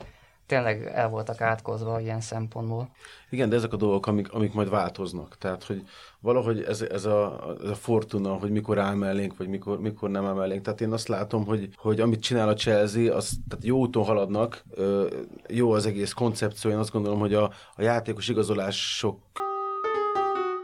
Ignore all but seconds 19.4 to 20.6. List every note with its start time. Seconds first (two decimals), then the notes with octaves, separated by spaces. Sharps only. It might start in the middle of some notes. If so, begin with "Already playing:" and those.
Already playing: G4 D#6
19.84 A4
19.94 G#4
20.15 G4
20.35 F#4